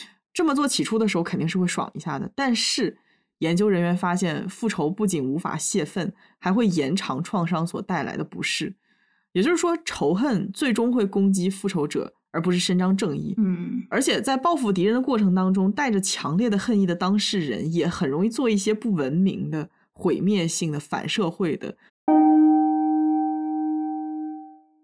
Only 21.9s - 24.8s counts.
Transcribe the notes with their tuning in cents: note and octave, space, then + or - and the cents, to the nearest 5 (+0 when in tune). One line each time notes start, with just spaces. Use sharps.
D#4 -10 G5 -25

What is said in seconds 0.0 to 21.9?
这么做起初的时候肯定是会爽一下的，但是。研究人员发现，复仇不仅无法泄愤，还会延长创伤所带来的不适。也就是说，仇恨最终会攻击复仇者，而不是伸张正义。嗯，而且在报复敌人的过程当中，带着强烈的恨意的当事人，也很容易做一些不文明的、毁灭性的、反社会的、